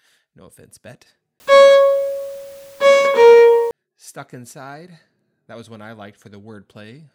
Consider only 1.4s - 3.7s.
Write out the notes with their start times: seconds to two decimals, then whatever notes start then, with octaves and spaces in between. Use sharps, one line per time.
1.49 C#5
2.82 C#5
3.16 A#4